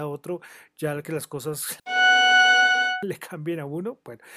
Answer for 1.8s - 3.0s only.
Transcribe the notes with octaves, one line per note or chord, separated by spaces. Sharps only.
F#5 F#6